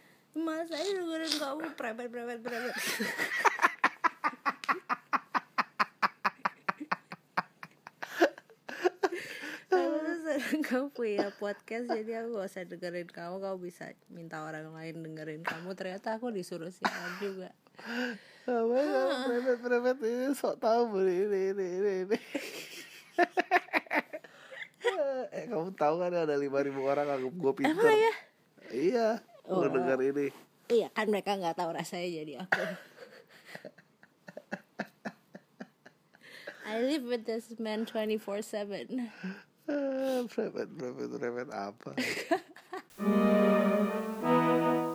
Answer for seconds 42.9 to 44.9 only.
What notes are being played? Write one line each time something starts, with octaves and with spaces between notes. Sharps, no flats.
G3 G#3 A#3 D5 D#5
A3
E3 B3 E4 D#5 A#5